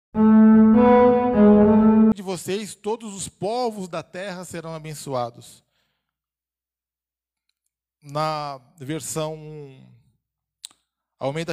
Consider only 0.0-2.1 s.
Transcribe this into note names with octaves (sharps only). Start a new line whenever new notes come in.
A3
B3
G#3
A3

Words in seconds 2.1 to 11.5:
de vocês, todos os povos da terra serão abençoados na versão Almeida